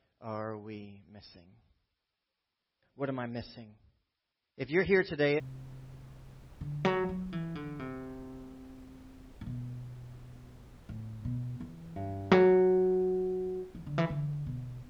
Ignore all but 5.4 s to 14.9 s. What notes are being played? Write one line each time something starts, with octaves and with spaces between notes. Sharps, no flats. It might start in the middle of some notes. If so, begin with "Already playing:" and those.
Already playing: C3
D3
F#3
F#3
E3
D3
C3
A2
B2
A2
B2
E3
G2
F#3
E3
D3
E3
D3
B2